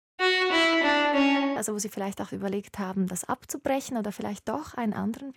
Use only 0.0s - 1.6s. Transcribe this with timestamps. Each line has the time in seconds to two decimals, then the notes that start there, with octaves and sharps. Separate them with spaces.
0.20 F#4
0.52 E4
0.83 D4
1.14 C#4